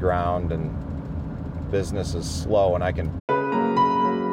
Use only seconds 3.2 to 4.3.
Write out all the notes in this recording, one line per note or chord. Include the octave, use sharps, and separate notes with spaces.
C#3 B4
F#3 A#3 A#5
C#3 B5
F#3 A#3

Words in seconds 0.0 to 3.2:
ground and business is slow and I can